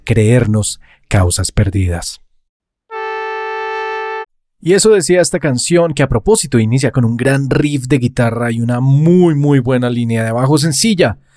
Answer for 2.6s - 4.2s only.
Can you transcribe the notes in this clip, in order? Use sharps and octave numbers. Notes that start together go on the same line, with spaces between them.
G4 A4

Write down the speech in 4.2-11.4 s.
Y eso decía esta canción que a propósito inicia con un gran riff de guitarra y una muy muy buena línea de bajo sencilla,